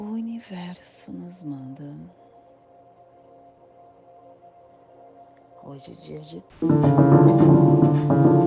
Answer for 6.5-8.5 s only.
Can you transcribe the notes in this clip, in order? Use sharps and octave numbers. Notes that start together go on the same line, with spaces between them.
E3
D3
C#3
C#3 E3
D3 F3
E3 G3
D3 F3
C#3
D3
D3
D3
C#3 E3
D3 F3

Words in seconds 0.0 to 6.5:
universo nos manda. Hoje, dia de